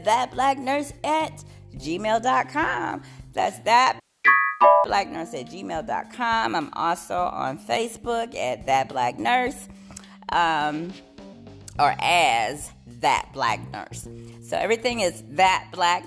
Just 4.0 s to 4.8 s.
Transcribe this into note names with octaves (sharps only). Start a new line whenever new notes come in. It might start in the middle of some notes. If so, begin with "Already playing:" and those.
C#6 D#6 G#6 A6 B6 D7
D5 E5 G#5 B5 D6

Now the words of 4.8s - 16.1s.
black nurse at gmail.com. I'm also on Facebook at that black nurse um, or as that black nurse. So everything is that black